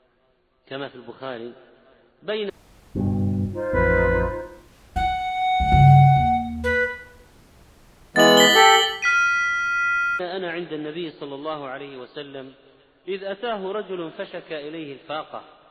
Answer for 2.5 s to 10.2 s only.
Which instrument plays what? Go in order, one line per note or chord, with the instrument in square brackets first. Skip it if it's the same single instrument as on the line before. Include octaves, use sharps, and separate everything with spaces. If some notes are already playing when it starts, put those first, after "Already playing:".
[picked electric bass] F#1 G2 B2
[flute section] D#4 F4 C5
[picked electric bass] A1 F2 [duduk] B4
[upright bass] E4 [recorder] F#5
[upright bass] C#2 E3
G2 C#3
D#2
[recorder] B4
[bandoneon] E3 G#3 B3 [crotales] A6 F#7
[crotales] B6 G7
[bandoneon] G4 A4
[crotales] F6 B6 D#7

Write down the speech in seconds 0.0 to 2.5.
كما في البخاري بين